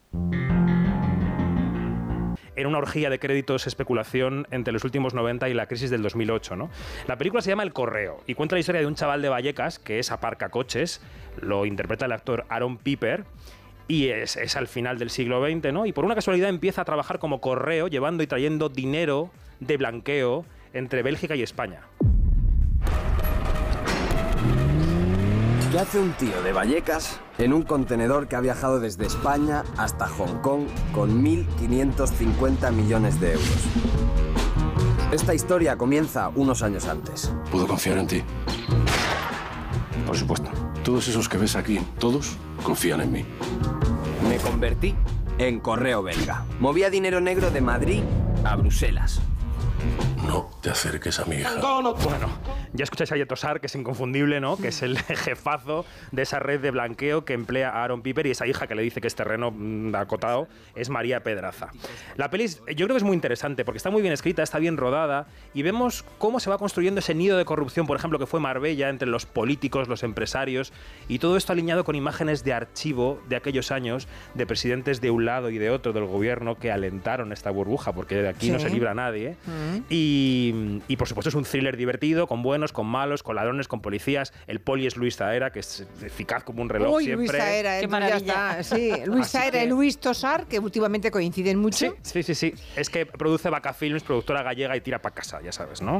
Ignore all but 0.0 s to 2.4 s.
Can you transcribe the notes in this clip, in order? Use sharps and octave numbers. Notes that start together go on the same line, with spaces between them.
F2
C3
F1 F3
C3
F1 G3
F2 G3
F1 G#3
F2 C4
A#1 A#3
A#2
A#2
A#1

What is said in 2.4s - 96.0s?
en una orgía de créditos especulación entre los últimos 90 y la crisis del 2008. ¿no? La película se llama El Correo y cuenta la historia de un chaval de Vallecas que es aparcacoches, lo interpreta el actor Aaron Piper. Y es, es al final del siglo XX, ¿no? Y por una casualidad empieza a trabajar como correo, llevando y trayendo dinero de blanqueo entre Bélgica y España. ¿Qué hace un tío de Vallecas en un contenedor que ha viajado desde España hasta Hong Kong con 1.550 millones de euros? Esta historia comienza unos años antes. ¿Puedo confiar en ti? Por supuesto. Todos esos que ves aquí, todos confían en mí. Me convertí en correo belga. Movía dinero negro de Madrid a Bruselas. No te acerques a mi hija. Bueno, ya escucháis a Yetosar, que es inconfundible, ¿no? Que es el jefazo de esa red de blanqueo que emplea a Aaron Piper y esa hija que le dice que es terreno mm, acotado es María Pedraza. La peli yo creo que es muy interesante porque está muy bien escrita, está bien rodada y vemos cómo se va construyendo ese nido de corrupción, por ejemplo, que fue Marbella entre los políticos, los empresarios y todo esto alineado con imágenes de archivo de aquellos años de presidentes de un lado y de otro del gobierno que alentaron esta burbuja porque de aquí no Sí. se libra nadie. Y, y, por supuesto es un thriller divertido, con buenos, con malos, con ladrones, con policías. El poli es Luis Zaera, que es eficaz como un reloj Uy, siempre. Luis Qué eh, ya maravilla. está, sí. Luis Así Saera que- y Luis Tosar, que últimamente coinciden mucho. Sí, sí, sí. Es que produce Vaca Films, productora gallega y tira para casa, ya sabes, ¿no?